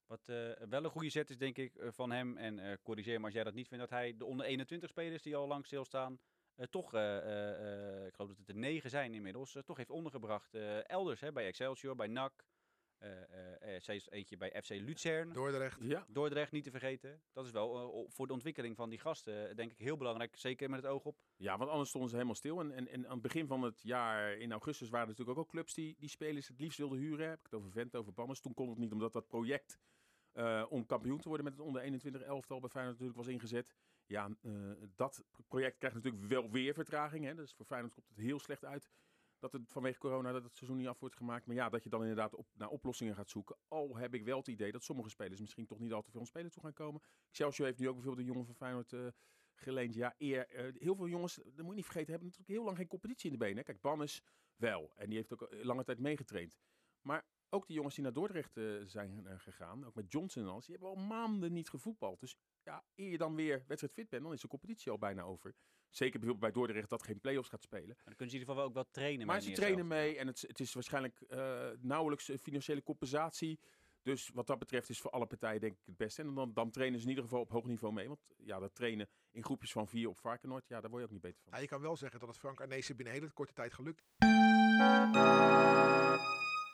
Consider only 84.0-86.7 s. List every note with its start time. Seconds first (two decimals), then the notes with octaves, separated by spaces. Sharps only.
84.22 A3 G5
84.79 B3 C#4
85.14 C3 E3 C#4 D#6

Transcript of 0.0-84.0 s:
Wat wel een goede zet is, denk ik, van hem. En corrigeer me als jij dat niet vindt. Dat hij de onder 21 spelers die al lang stilstaan. toch, ik geloof dat het er negen zijn inmiddels. toch heeft ondergebracht. elders, hè, bij Excelsior, bij NAC. Eh eh, eh, steeds eentje bij FC Luzern. Dordrecht. Ja, Dordrecht niet te vergeten. Dat is wel voor de ontwikkeling van die gasten, denk ik, heel belangrijk. Zeker met het oog op. Ja, want anders stonden ze helemaal stil. En, en, en aan het begin van het jaar, in augustus, waren er natuurlijk ook al clubs die die spelers het liefst wilden huren. Heb ik het over Vent, over Banners. Toen kon het niet, omdat dat project eh, om kampioen te worden met het onder 21 elftal bij Feyenoord natuurlijk was ingezet. Ja, eh, dat project krijgt natuurlijk wel weer vertraging. Hè. Dus voor Feyenoord komt het heel slecht uit dat het vanwege corona dat het seizoen niet af wordt gemaakt. Maar ja, dat je dan inderdaad op, naar oplossingen gaat zoeken. Al heb ik wel het idee dat sommige spelers misschien toch niet al te veel aan spelen toe gaan komen. Excelsior heeft nu ook bijvoorbeeld de jongen van Feyenoord eh, geleend. Ja, eer, eh, heel veel jongens, dat moet je niet vergeten, hebben natuurlijk heel lang geen competitie in de benen. Kijk, Bannes wel. En die heeft ook eh, lange tijd meegetraind. Maar ook die jongens die naar Dordrecht zijn gegaan, ook met Johnson en alles, die hebben al maanden niet gevoetbald. Dus ja, eer je dan weer wedstrijd fit bent, dan is de competitie al bijna over. Zeker bijvoorbeeld bij Dordrecht dat geen play-offs gaat spelen. Maar dan kunnen ze in ieder geval wel ook wel trainen. Maar ze trainen mee en het, het is waarschijnlijk eh, nauwelijks een financiële compensatie. Dus wat dat betreft is voor alle partijen denk ik het beste. En dan, dan trainen ze in ieder geval op hoog niveau mee. Want ja, dat trainen in groepjes van vier op Varkenoord, ja, daar word je ook niet beter van. Ja, je kan wel zeggen dat het Frank Arnezen binnen een hele korte tijd gelukt